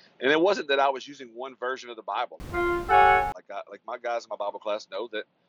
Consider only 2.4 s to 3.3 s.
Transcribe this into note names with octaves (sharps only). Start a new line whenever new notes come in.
F4
G4 A4 C#5 F#5 G#5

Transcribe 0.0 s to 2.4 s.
And it wasn't that I was using one version of the Bible.